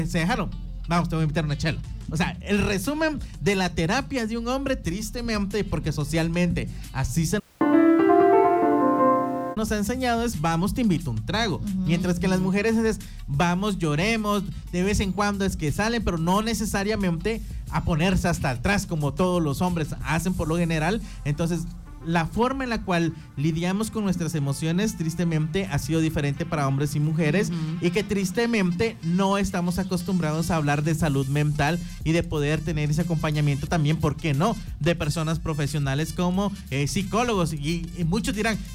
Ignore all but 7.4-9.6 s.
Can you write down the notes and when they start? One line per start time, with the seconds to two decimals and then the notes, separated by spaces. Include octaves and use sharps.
7.61 D4
7.73 E4
7.99 G4
8.09 F4
8.20 G4
8.33 A4
8.44 F4
8.62 D4
8.80 C4
8.98 C4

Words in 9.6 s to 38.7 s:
nos ha enseñado, es vamos, te invito un trago. Mientras que las mujeres es vamos, lloremos, de vez en cuando es que salen, pero no necesariamente a ponerse hasta atrás como todos los hombres hacen por lo general. Entonces, la forma en la cual lidiamos con nuestras emociones tristemente ha sido diferente para hombres y mujeres y que tristemente no estamos acostumbrados a hablar de salud mental y de poder tener ese acompañamiento también, ¿por qué no? De personas profesionales como eh, psicólogos y, muchos dirán,